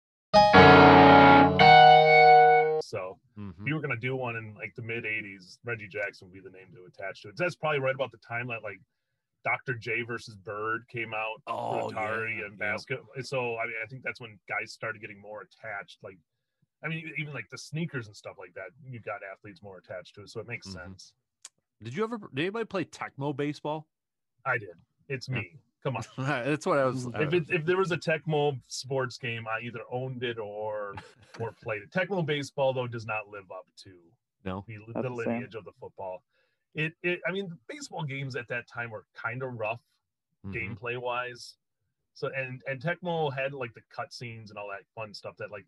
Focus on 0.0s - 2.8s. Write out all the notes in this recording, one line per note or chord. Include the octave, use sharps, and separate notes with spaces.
D#5 G#5
F#2 D3 C#4 D#4
D#3 F#5